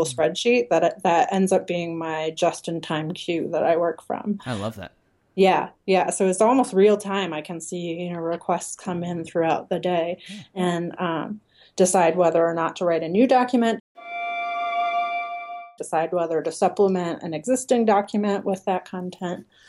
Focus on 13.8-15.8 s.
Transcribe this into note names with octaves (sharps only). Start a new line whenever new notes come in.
F5 D6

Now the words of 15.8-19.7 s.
Decide whether to supplement an existing document with that content.